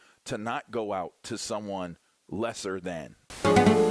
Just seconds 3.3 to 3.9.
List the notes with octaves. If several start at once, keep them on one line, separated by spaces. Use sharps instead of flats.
F3 G#3 C#4 D4 G#4
B3
A3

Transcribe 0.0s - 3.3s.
to not go out to someone lesser than.